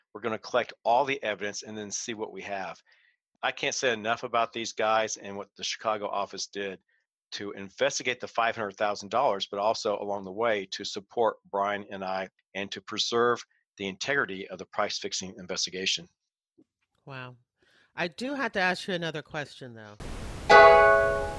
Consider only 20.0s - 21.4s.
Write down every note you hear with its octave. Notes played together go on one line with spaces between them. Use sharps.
G#4 B4 C#5 E5 G#5